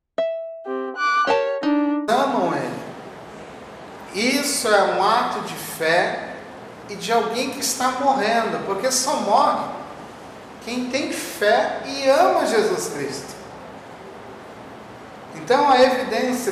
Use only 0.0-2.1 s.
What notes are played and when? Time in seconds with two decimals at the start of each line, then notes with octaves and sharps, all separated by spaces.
0.18 E5
0.65 C4 G4
0.97 D6 F#6
1.27 G4 A#4 C#5 A5
1.63 D4 D#4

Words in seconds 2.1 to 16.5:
amam Ele. Isso é um ato de fé e de alguém que está morrendo, porque só morre quem tem fé e ama Jesus Cristo. Então, a evidência